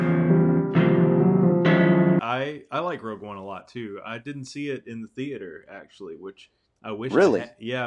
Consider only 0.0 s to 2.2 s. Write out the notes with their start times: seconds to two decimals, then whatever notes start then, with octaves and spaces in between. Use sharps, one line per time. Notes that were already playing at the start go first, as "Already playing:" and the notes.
Already playing: E2 C#3 F3 C#4
0.30 G3
0.75 C3 D#3 F3 G3 A#3
0.98 F3
1.20 F#3
1.43 F3
1.65 F#2 D#3 F3 G#3 C#4 E4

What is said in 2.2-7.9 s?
I I like Rogue One a lot too. I didn't see it in the theater actually, which I wish. I Really? had- yeah,